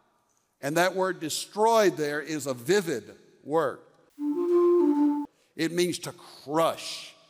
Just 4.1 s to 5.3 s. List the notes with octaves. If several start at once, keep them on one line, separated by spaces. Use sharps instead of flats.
D4
F4
F4
D4
D4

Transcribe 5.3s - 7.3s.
It means to crush